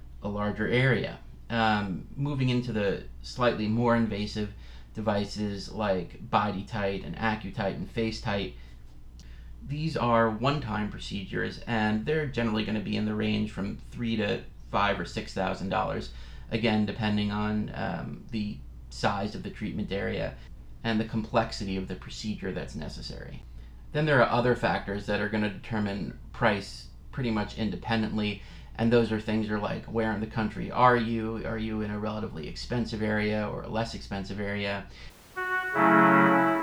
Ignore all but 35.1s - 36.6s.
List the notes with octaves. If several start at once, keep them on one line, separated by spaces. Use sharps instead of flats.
F#4
C#3 F#3 A3 C#4 E4